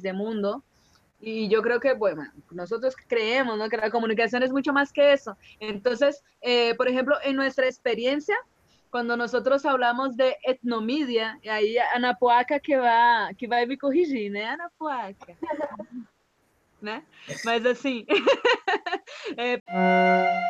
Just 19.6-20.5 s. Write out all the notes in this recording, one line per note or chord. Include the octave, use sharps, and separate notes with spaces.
F#3 F5 F#5